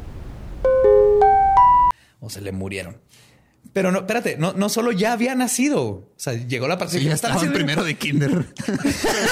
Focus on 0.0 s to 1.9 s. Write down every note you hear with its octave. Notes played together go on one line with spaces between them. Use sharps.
C5
G#4
G5
B5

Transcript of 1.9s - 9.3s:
o se le murieron. Pero no, espérate, no, no solo ya había nacido. O sea, llegó la participación. ya estaba en primero de kinder.